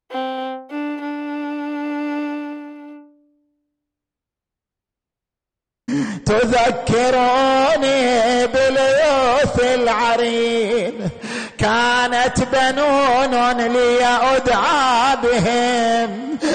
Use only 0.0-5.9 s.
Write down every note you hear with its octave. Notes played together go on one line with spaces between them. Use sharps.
C4
D4
D4